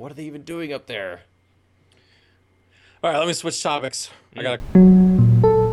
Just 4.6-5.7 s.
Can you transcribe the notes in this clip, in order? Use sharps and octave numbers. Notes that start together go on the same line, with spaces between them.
F#3
A#2
A4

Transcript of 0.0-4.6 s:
What are they even doing up there? All right, let me switch topics. I got a mm.